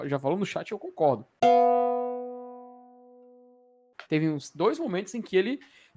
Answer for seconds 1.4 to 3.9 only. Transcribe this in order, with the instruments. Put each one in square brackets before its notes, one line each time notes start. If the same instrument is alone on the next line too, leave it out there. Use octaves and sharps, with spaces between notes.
[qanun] B3 [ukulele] F5